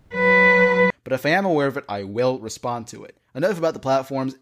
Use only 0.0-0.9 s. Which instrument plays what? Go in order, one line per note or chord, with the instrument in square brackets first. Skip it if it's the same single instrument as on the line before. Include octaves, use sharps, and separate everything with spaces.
[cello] F#3 B4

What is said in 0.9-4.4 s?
But if I am aware of it, I will respond to it. Enough about the platforms.